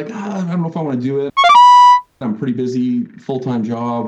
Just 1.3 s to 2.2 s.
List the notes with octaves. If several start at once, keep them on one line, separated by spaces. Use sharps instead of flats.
C#6
F5
D6
B5